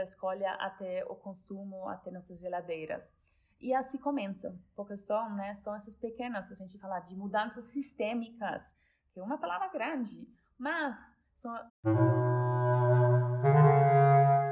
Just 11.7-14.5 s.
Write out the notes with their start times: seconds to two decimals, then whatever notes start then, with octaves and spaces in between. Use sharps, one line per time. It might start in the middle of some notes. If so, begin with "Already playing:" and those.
11.85 A2
11.94 B2
13.43 C#3
13.53 D3
13.63 C#3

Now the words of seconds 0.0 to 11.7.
escolha até o consumo, até nossas geladeiras. E assim começa, porque são, né, são essas pequenas, a gente fala de mudanças sistêmicas, que é uma palavra grande, mas são